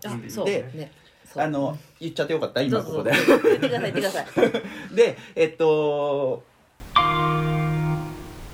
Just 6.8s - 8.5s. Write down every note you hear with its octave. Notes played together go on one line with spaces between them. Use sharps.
D#3 F4 F5 C6 D6